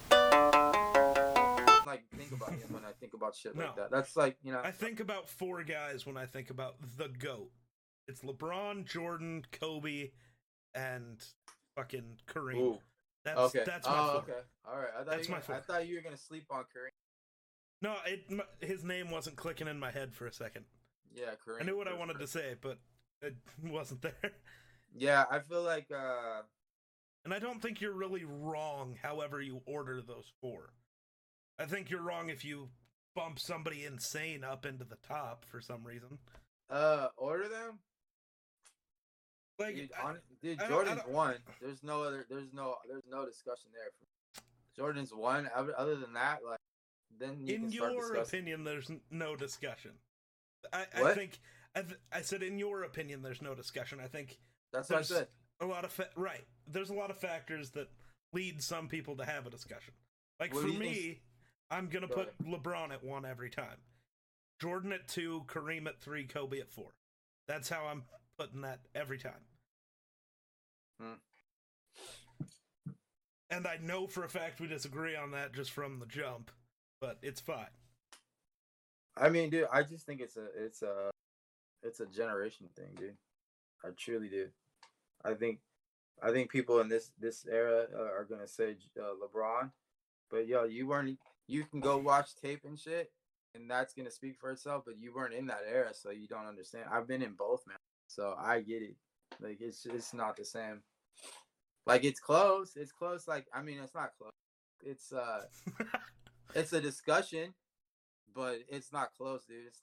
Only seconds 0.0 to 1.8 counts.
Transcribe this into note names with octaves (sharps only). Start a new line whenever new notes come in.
B3 D5
D3
D3
G#3
C#3
C#3
B3
B2
A4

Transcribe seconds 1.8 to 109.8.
like think about him when I think about shit like that. That's like you know. I think about four guys when I think about the goat. It's LeBron, Jordan, Kobe, and fucking Kareem. Ooh. That's okay. that's my oh, four. okay. All right. I thought That's you my were, I thought you were gonna sleep on Curry. No, it his name wasn't clicking in my head for a second. Yeah, Kareem. I knew what I wanted to say, but it wasn't there. Yeah, I feel like uh And I don't think you're really wrong, however you order those four. I think you're wrong if you bump somebody insane up into the top for some reason. uh order them. Like, Dude, on, dude I don't- I Jordan's don't- one. There's no other. There's no. There's no discussion there. Jordan's one. Other than that, like then you in your discussing. opinion, there's no discussion. I, I think I, th- I said in your opinion, there's no discussion. I think That's what I said. a lot of fa- right. There's a lot of factors that lead some people to have a discussion. Like What for me, think- I'm gonna Go put LeBron at one every time. Jordan at two, Kareem at three, Kobe at four. That's how I'm putting that every time. Hmm. And I know for a fact we disagree on that just from the jump, but it's fine. I mean, dude, I just think it's a it's a it's a generation thing, dude. I truly do. I think I think people in this this era uh, are gonna say uh, LeBron, but yo, you weren't. You can go watch tape and shit, and that's gonna speak for itself. But you weren't in that era, so you don't understand. I've been in both, man, so I get it. Like it's it's not the same. Like it's close. It's close. Like I mean, it's not close. It's uh, it's a discussion, but it's not close, dude. It's